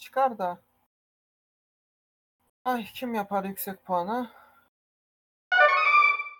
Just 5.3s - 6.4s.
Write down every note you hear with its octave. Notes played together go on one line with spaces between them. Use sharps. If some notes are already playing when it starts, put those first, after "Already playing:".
F#5
D5
C#6
D#6
D6